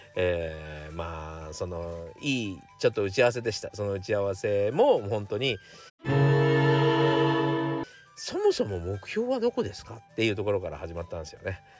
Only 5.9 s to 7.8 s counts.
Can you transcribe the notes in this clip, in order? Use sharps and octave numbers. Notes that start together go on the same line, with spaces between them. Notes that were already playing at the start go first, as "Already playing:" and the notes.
C#3 E4 A4 A#4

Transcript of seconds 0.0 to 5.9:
えーまあそのいいちょっと打ち合わせでした。その打ち合わせも本当に